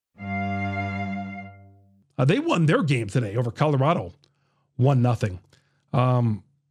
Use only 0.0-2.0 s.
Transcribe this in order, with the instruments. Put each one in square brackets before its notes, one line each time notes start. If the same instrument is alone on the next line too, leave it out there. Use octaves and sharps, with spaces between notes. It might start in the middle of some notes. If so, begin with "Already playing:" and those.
[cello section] G2 F5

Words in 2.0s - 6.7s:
Uh, they won their game today over Colorado one nothing. Um,